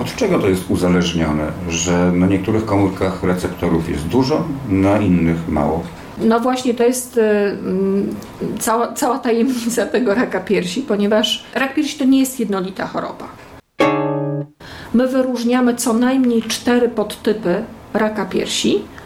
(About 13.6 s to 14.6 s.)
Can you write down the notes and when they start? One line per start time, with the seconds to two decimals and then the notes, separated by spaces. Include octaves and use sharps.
13.80 D3 D4 D#4 G#4 C#5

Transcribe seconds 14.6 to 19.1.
My wyróżniamy co najmniej cztery podtypy raka piersi,